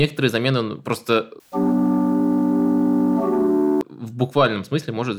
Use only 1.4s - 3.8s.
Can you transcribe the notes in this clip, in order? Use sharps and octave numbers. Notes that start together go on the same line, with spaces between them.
F#3 B3 D4 G4
A3 D4 F#4